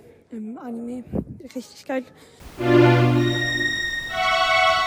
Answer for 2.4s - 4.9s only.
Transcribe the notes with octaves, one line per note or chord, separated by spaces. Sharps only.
B2 D4 F4
A#6
E5 F#5 C#6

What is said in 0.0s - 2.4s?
im Anime. Richtig geil.